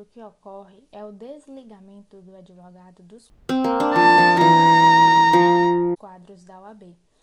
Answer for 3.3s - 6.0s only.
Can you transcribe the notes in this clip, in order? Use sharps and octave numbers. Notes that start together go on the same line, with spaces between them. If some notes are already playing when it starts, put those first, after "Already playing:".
C4
A#3
D4
F3 A5
F3
E3 F3 A#5
F3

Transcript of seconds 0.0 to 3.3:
o que ocorre é o desligamento do advogado dos